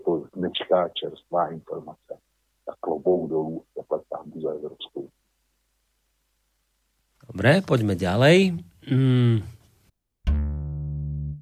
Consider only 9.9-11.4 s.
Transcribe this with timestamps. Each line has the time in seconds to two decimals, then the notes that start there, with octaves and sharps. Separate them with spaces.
10.27 D2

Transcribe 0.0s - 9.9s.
to dnečka čerstvá informace, tak klobou dolů zaplať tam za Evropskou. Dobre, poďme ďalej. Mm,